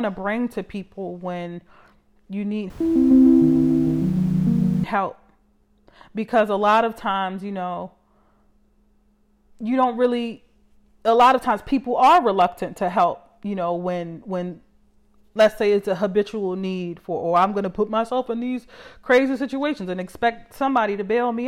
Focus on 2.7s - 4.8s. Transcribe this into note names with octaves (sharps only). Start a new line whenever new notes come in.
E4
C4
C4
E4
D#3
E4
E4
D#3
F#3
F#3
D#3
A#3
F#3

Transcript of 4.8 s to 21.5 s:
help. Because a lot of times, you know, you don't really a lot of times people are reluctant to help, you know, when when let's say it's a habitual need for or I'm going to put myself in these crazy situations and expect somebody to bail me